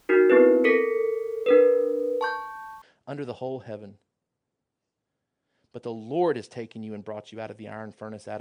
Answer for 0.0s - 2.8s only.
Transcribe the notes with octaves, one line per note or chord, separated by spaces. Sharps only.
D#4 F#4 A#4
B3 C4 E4 B4
A4 A#4 B6 C#7
D4 A#4 B4
A5 C#6 G6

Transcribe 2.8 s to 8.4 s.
under the whole heaven. But the Lord has taken you and brought you out of the iron furnace, out